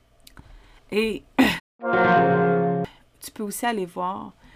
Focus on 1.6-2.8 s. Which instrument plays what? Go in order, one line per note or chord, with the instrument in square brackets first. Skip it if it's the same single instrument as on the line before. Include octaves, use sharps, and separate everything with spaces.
[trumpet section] A#3 F4 C5 F5
[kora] F#3
F3
C#3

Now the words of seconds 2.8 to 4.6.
tu peux aussi aller voir